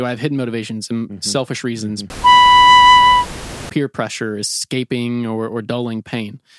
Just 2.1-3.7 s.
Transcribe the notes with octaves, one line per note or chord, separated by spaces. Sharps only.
B5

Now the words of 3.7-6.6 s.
peer pressure, escaping or, or dulling pain?